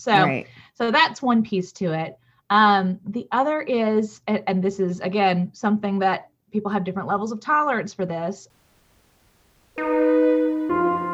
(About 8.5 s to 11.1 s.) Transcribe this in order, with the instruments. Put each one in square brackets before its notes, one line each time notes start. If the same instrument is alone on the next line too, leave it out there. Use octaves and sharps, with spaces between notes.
[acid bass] D#4 [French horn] B4
[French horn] F3 [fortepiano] F4